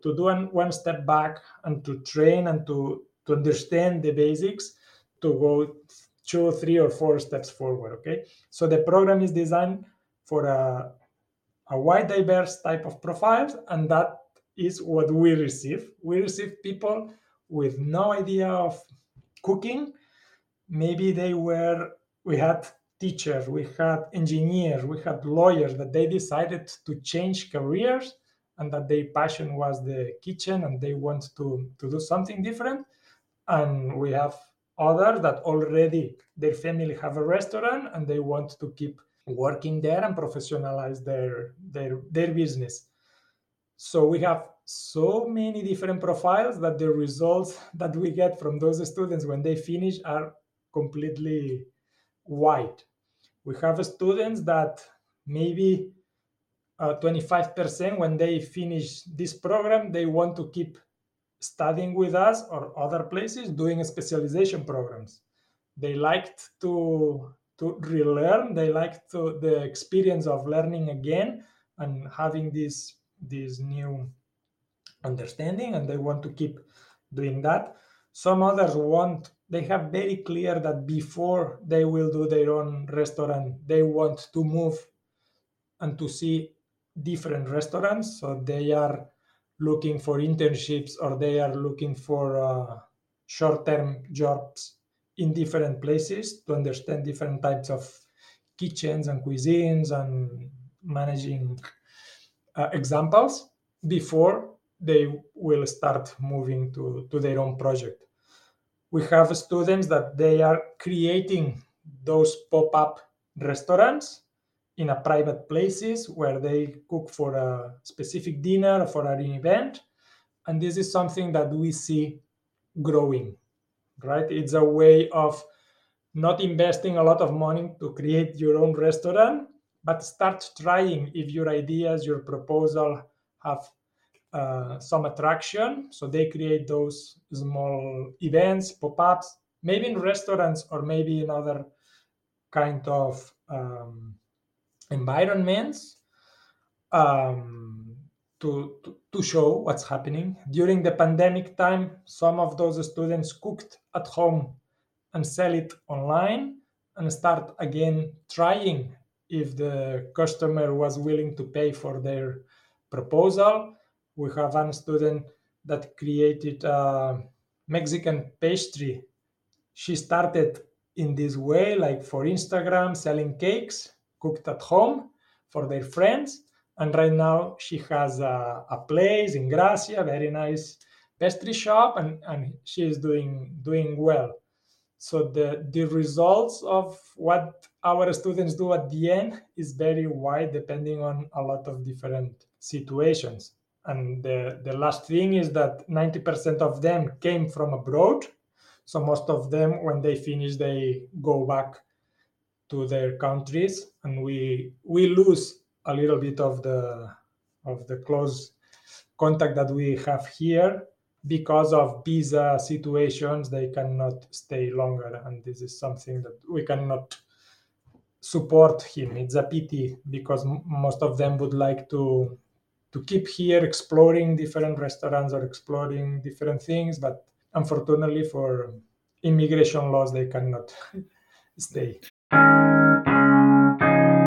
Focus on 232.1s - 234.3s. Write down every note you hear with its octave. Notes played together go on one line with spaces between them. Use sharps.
D#3 G#3 C#4
C#3 F3 G#3 C#4
C#3 F3 D#4 G#4